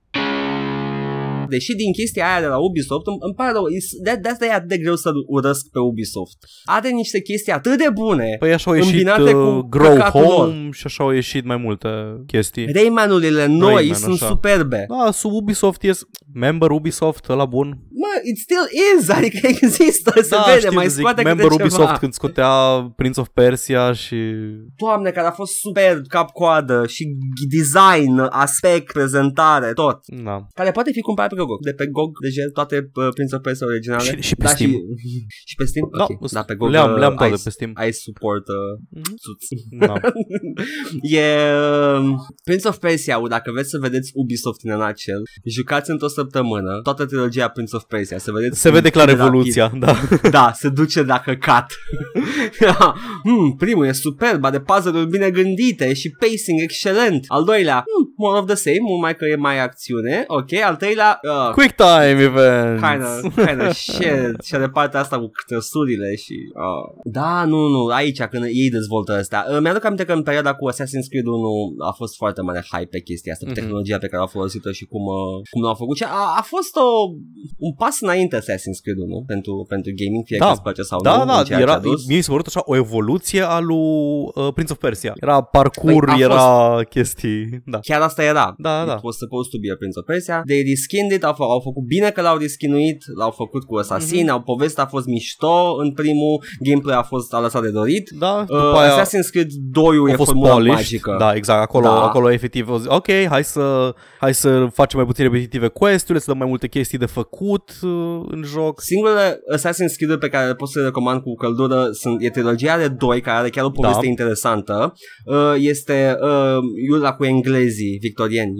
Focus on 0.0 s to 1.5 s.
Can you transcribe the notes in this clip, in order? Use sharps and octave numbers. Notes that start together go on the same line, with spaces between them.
C#3 G#3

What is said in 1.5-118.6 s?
Deși din chestia aia de la Ubisoft, îmi, îmi pare rău, is- de, de asta e atât de greu să-l urăsc pe Ubisoft. Are niște chestii atât de bune. Păi așa au ieșit Îmbinate uh, cu Grow căcatul Home și așa au ieșit mai multe chestii. Rayman-urile noi Rayman, sunt așa. superbe. Da, sub Ubisoft e member Ubisoft, ăla bun. Mă, it still is, adică există, se da, vede, știu, mai zic, scoate member câte Ubisoft ceva. când scotea Prince of Persia și... Doamne, care a fost super cap-coadă și design, aspect, prezentare, tot. Da. Care poate fi cumpărat pe GOG. De pe GOG, deja toate uh, Prince of Persia originale. Și- și pe da, Steam. Și, și pe Steam? Da, ok. da pe GOG le-am, uh, le-am toate ai, pe Steam. ai support uh, Mhm. suți. Da. e uh, Prince of Persia, dacă vreți să vedeți Ubisoft în nutshell, jucați într-o săptămână toată trilogia Prince of Persia, să vedeți Se vede clar cât de rapid- evoluția, da. da, se duce la căcat. hmm, primul e superb, are puzzle-uri bine gândite și pacing excelent. Al doilea, hmm, more of the same, mult mai că e mai acțiune. Ok, al treilea, uh, Quick time event. kind of, kind of shit. și de partea asta cu trăsurile și... Uh. Da, nu, nu, aici când ei dezvoltă asta. Uh, mi-aduc aminte că în perioada cu Assassin's Creed 1 a fost foarte mare hype pe chestia asta, pe Mhm. tehnologia pe care au folosit-o și cum, uh, cum l-au făcut. Și a, a fost o, un pas înainte Assassin's Creed 1 pentru, pentru gaming, fie Da. că îți place sau Da, nu. da, în ceea ce era, a dus. mie mi s-a părut așa o evoluție a lui uh, Prince of Persia. Era parcur, Păi, a era chestii, da. Chiar asta era. Da, da. It was supposed to be a Prince of Persia. They reskinned it, au, fă, au făcut bine că l-au reskinuit, l-au făcut cu Assassin, Mhm. au povestea a fost mișto în primul, gameplay a fost a lăsat de dorit. Da, Uh, după aia Assassin's Creed 2 a e fost formula polished. magică. Da, exact, acolo, Da. acolo efectiv, au zis, ok, hai să, hai să facem mai puțin repetitive quest-urile, să dăm mai multe chestii de făcut uh, în joc. Singurele Assassin's Creed pe care le pot să le recomand cu căldură sunt, e trilogia de 2 care are chiar o poveste Da. interesantă. Uh, este uh, Iula cu englezii victorieni.